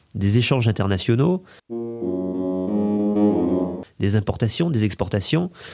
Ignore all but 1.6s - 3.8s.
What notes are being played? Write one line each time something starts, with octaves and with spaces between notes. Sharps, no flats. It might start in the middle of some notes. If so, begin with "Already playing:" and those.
A#2
F#2
F#2
G#2
G#2
G#2
F2
F#2